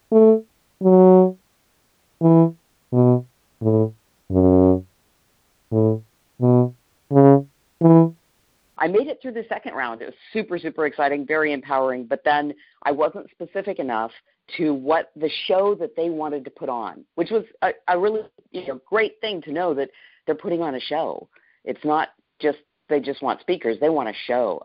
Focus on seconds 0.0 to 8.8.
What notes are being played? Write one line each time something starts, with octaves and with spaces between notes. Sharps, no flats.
A3
F#3
E3
B2
A2
F#2
A2
B2
C#3
E3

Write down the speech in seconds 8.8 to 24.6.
I made it through the second round. It was super, super exciting, very empowering, but then I wasn't specific enough to what the show that they wanted to put on, which was a, a really you know, great thing to know that they're putting on a show. It's not just they just want speakers; they want a show.